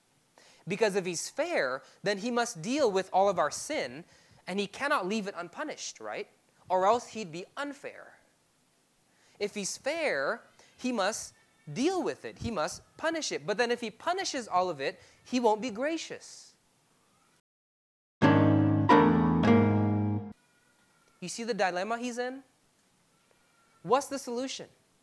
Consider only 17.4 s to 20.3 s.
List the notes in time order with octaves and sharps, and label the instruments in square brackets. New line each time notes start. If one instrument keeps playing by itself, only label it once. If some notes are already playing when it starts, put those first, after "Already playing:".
[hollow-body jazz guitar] G#2 D#3 C#4 D4
E2 A3 D4 A#4 A#5 B5
G#2 A#3